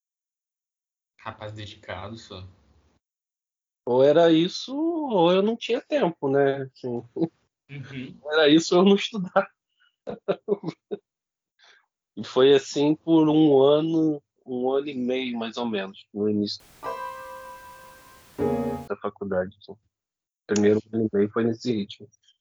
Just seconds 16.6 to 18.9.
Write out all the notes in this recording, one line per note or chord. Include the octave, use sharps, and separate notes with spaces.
C5 B5 D6
E2 C#3 A#3 C#4 G#4